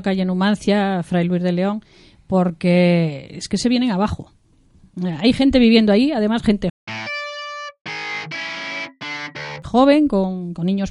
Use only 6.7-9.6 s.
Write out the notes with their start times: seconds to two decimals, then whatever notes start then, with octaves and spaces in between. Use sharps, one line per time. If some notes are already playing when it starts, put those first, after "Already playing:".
6.88 A2
7.06 D5
7.86 D#3 G#4
8.32 C#4 E4
9.02 D3
9.36 D2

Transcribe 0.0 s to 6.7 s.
calle Numancia, Fray Luis de León, porque es que se vienen abajo. Hay gente viviendo ahí, además gente